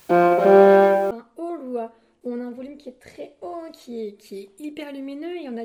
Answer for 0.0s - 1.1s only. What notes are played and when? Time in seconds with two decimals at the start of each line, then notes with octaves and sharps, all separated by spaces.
0.10 F3
0.41 G3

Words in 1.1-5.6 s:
un hall où, euh, où on a un volume qui est très haut, qui est, qui est hyper lumineux, et on a